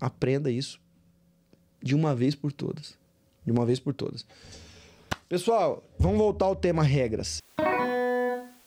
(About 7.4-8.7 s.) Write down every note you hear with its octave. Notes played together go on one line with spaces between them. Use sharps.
D#4
F#4
B4
B3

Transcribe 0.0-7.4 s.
Aprenda isso de uma vez por todas. De uma vez por todas. Pessoal, vamos voltar ao tema regras.